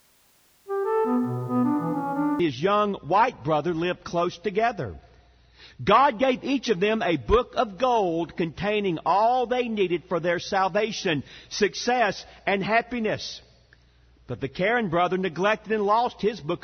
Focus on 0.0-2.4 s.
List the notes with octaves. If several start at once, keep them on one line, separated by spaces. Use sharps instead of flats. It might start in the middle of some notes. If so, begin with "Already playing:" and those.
G4
A4
B3
B2
B3
D4
E3
C#4
D4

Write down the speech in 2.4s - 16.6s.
his young white brother lived close together. God gave each of them a book of gold containing all they needed for their salvation, success, and happiness. But the Karen brother neglected and lost his book